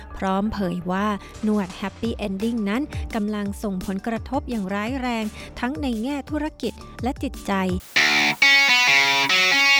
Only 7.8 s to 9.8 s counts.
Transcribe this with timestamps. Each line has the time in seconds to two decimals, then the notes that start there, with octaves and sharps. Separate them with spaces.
7.97 D2
8.43 C#4
8.69 B3
8.87 C#3
9.30 F#3
9.51 C#4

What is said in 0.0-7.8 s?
พร้อมเผยว่า นวด happy ending นั้น กำลังส่งผลกระทบอย่างร้ายแรงทั้งในแง่ธุรกิจและจิตใจ